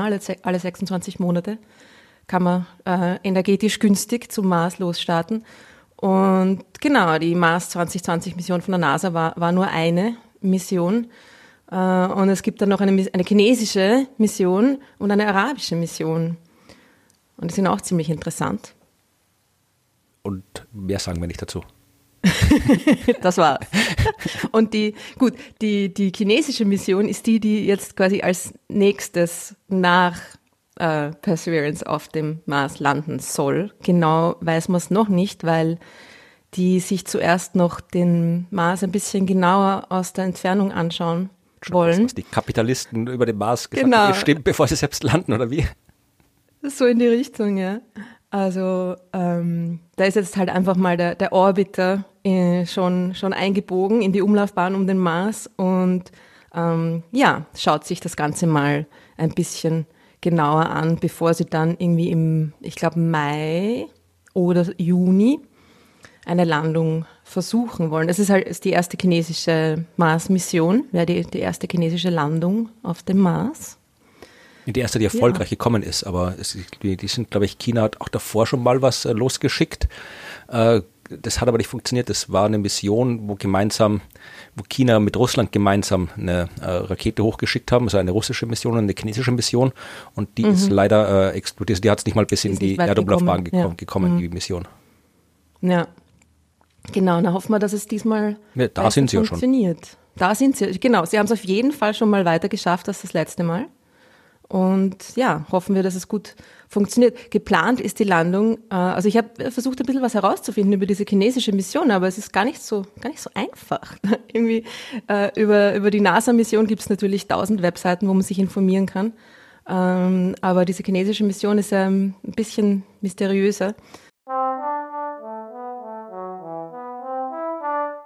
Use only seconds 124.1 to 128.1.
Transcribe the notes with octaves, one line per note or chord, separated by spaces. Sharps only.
C4
D4
D4
A3
B3
A3
F#3
E3
B3
C4
E4
D4